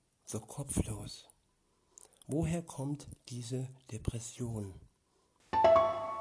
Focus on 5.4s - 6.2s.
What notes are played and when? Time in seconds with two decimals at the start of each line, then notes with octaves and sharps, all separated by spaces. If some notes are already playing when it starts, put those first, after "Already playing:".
5.53 A5
5.64 E5
5.76 C#6